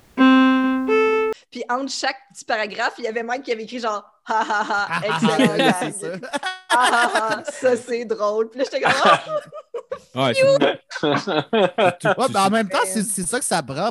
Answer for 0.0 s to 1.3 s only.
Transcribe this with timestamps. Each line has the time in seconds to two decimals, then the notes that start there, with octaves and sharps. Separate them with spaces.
0.18 C4
0.89 A4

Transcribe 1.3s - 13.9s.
Puis entre chaque petit paragraphe, il y avait Mike qui avait écrit genre Ha ha ha, Ah, excellent. ouais, gag. c'est ça. Ah, ah, ah, ça c'est drôle. Puis là, j'étais comme Ah! Ouais, Ouais, mais en même temps, c'est c'est ça que ça prend.